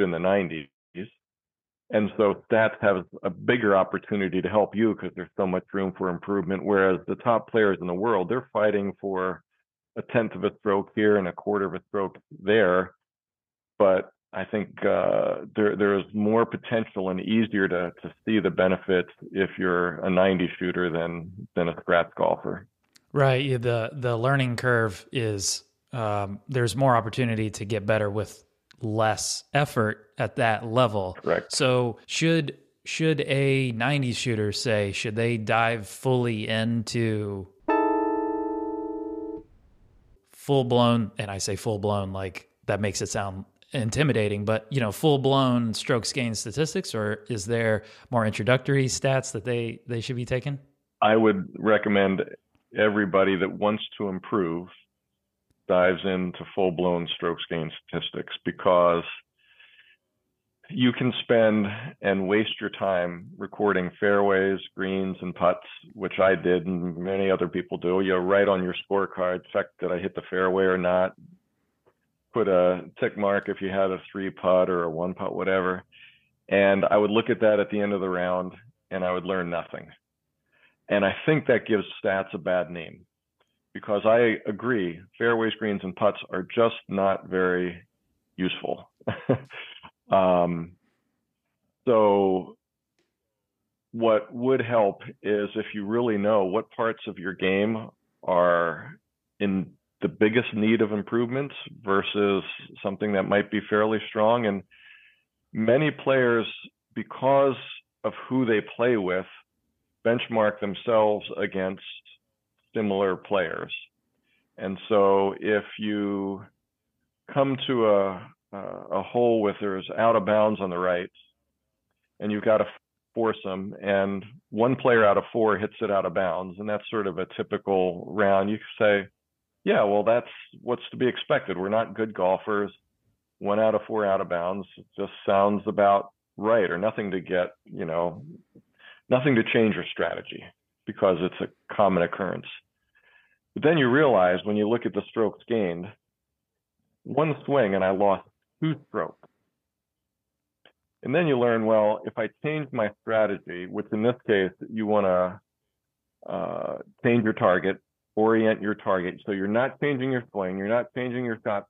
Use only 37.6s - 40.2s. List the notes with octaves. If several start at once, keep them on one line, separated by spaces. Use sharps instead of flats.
D#4 E4 G#4 A4 A5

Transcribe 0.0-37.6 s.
in the 90s. And so that has a bigger opportunity to help you because there's so much room for improvement. Whereas the top players in the world, they're fighting for a tenth of a stroke here and a quarter of a stroke there. But I think uh, there there is more potential and easier to to see the benefits if you're a 90 shooter than than a scratch golfer. Right. Yeah, The the learning curve is um, there's more opportunity to get better with less effort at that level. Correct. So should should a 90 shooter say should they dive fully into